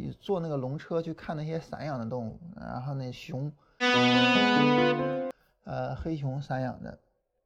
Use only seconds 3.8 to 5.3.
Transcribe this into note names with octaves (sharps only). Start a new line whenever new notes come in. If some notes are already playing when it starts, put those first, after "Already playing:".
Already playing: B3
B2
C4
G#3
D3
F4
C4